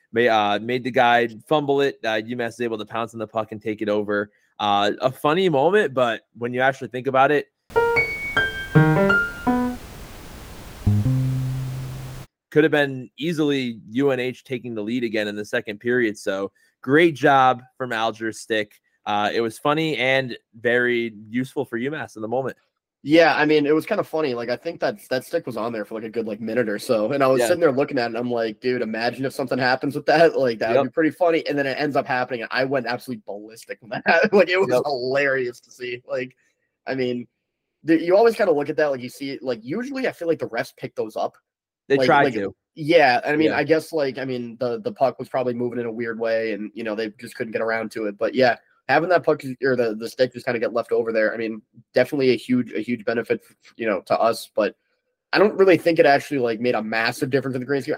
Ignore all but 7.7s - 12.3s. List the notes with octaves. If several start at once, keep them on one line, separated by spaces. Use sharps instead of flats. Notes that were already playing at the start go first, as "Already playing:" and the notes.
A#4
C#7
G6
D#3
G3
F6
B3
G#2
C3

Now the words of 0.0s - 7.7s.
Made, uh, made the guy fumble it. Uh, UMass is able to pounce on the puck and take it over. Uh, a funny moment, but when you actually think about it,